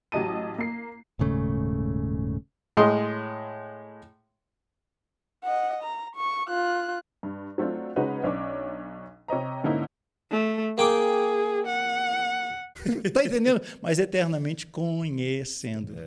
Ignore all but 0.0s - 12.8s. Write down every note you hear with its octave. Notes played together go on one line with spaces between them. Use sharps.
A1 F#3 G4 D#5 A5 D#7
A#3 C7
D#1 G#2 C#3 A3
A2 G#3 C6 D#6
D#5 F#5
A#5
C#6
F4 F#6
G2
F#3 A3 C4 D4 F4
C#3 G#3 C#4 D#4 F#4 B4
B1 C#4 D4 C#5 D6
C3 C#5 D#5 A#5
G#2 D3 A#3 C#4 D#4 E4
A3
A#3 G#4 G5 D6
F#5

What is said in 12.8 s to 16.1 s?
tá entendendo? Mas eternamente conhecendo.